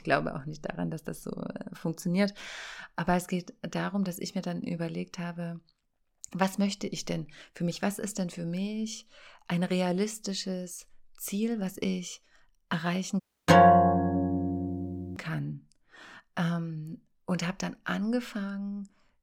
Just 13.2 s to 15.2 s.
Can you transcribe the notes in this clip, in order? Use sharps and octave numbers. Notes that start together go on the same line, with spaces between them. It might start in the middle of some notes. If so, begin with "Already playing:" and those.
F#2 F3 C#4